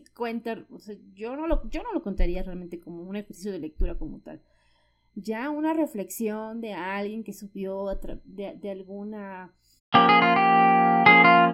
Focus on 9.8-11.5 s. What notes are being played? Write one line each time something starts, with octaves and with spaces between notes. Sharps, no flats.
F3 A#3 C#4 G4
G#4
F4
G4
F3 A#3 C#4 G#4
F4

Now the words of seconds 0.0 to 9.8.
cuentan, o sea, yo no lo, yo no lo contaría realmente como un ejercicio de lectura como tal. Ya una reflexión de alguien que subió de, alguna